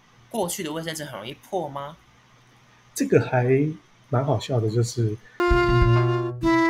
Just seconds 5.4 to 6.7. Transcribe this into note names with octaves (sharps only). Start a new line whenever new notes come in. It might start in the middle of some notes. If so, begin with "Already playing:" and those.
Already playing: F4
C3
B2
A#2
B2
C3 E4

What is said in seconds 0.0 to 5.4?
过去的卫生纸很容易破吗？这个还蛮好笑的，就是